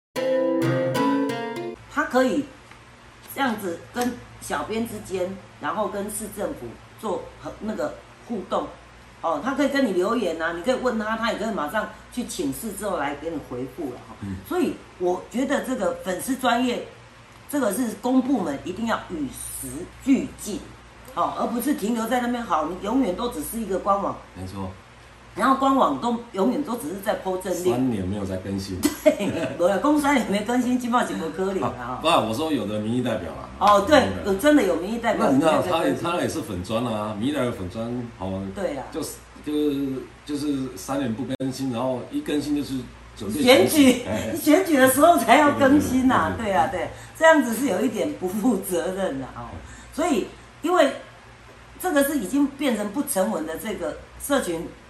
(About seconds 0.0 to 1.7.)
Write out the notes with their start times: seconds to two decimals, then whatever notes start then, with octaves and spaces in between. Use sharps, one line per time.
0.16 E3 C4 E4
0.62 C3 D#3 F3
0.95 A3 C#4 B4
1.29 A#3
1.56 F4